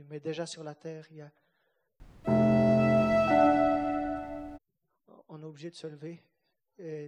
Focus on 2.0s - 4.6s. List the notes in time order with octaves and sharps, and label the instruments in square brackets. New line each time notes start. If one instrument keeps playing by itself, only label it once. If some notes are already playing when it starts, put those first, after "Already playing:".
[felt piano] F1 [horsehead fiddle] E5
[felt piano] D4 F#5